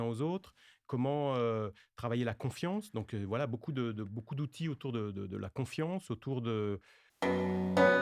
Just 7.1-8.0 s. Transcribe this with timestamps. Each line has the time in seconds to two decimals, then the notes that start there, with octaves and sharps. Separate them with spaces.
7.22 F#2 B2
7.77 B3 C#4